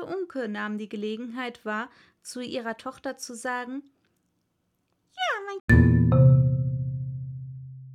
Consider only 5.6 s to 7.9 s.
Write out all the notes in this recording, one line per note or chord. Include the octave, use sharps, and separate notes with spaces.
E2 A#2 A6
C3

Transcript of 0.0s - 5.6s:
Unke nahm die Gelegenheit wahr, zu ihrer Tochter zu sagen Ja, mein